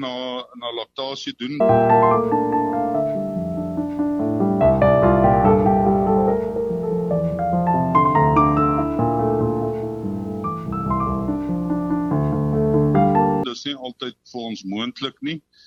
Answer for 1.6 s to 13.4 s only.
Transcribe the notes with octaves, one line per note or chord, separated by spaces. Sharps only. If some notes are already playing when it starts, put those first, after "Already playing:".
Already playing: G3 A#3 F4 E5
A#2 G5
A#3 A5
C6
A3 D6
D4 A5
D4 A5
A3 F5
D3 E5
G3
F2
D4
D4
D4
A2
G3
C2 E5
C2 D5
C2 F4
A#2 G4
G2 A4
G2 G4
G3 G4
G3 A4
C5
A3 A#4
A3
A#4
F3
A4
F3
E2 D5
E2
F5
F3
A5
C3
D3 C6
C6
D2 A#5
D3 D6
D3 E6
E4
A#2
A3
A#2
A3
E4
G2
A3
E3 D6
C2
E6
C2 C6
D6
C2
D4
F3
D4
D4
D2
D2
A3
D3
G3 F5
A#3 A5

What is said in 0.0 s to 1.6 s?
na na laktasie doen.